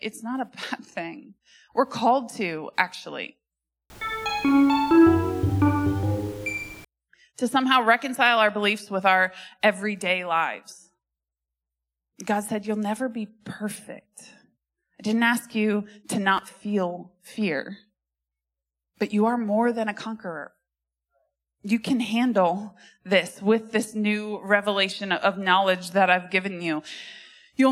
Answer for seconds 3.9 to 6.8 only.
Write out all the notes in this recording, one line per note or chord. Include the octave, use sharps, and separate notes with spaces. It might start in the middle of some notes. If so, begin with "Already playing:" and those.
A4
G#5
C#4
A5
E4
F#2
G2
D4
G2
G#2
D7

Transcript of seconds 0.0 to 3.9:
it's not a bad thing. We're called to, actually,